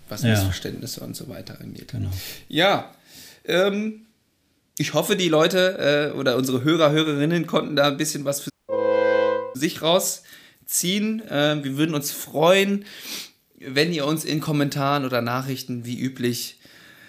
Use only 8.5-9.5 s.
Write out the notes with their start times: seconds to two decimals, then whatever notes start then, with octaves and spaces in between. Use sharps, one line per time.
8.70 A2 B4 C5